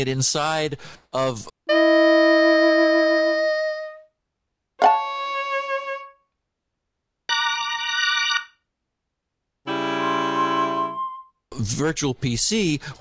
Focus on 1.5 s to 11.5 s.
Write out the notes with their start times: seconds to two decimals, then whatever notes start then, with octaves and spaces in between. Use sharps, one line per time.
1.70 E4 D#5
4.82 C#5 F5 F#5 A5
7.29 A#5 D6 F#6
9.67 C#3 G3 E4
9.99 C6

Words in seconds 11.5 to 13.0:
Virtual PC